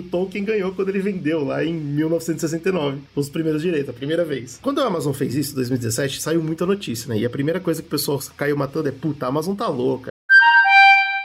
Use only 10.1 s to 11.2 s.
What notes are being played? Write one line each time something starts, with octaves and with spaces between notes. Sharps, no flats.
G6
A#5
G6
G5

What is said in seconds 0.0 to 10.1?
o Tolkien ganhou quando ele vendeu lá em 1969, os primeiros direitos, a primeira vez. Quando a Amazon fez isso em 2017, saiu muita notícia, né? E a primeira coisa que o pessoal caiu matando é, puta, a Amazon tá louca,